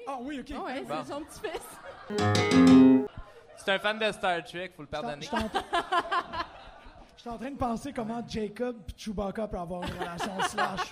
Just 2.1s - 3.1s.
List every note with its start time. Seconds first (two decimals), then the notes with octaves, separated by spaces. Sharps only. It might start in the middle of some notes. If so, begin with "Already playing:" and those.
Already playing: G#3
2.18 G#2
2.35 D#3
2.51 F2
2.67 C3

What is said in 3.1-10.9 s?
c'est un fan de Star Trek, faut le Je pardonner. je suis en- je suis en train de penser comment Jacob et Chewbacca peuvent avoir une relation slash